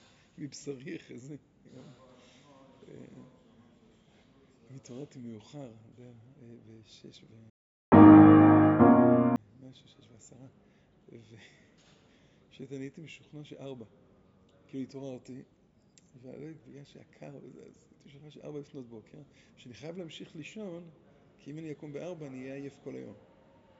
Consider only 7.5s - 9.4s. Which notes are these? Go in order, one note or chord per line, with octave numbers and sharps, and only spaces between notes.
G#1 G#2 D#3 A#3 D#4
B2 A#3 C#4 F4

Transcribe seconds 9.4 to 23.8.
ומשהו, שש ועשרה, ופשוט אני הייתי משוכנע שארבע. כאילו התעוררתי, בגלל שהיה קר וזה, אז הייתי משוכנע שארבע לפנות בוקר, שאני חייב להמשיך לישון, כי אם אני אקום בארבע אני אהיה עייף כל היום.